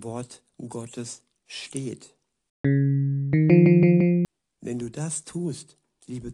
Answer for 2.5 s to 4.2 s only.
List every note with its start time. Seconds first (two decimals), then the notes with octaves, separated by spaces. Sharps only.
2.64 C#3
3.33 D#3
3.50 F3
3.66 F3
3.83 F3
4.00 F3